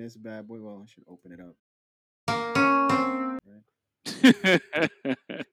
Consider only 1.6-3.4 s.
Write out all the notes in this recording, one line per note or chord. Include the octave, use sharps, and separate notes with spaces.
A#3
C#4
C4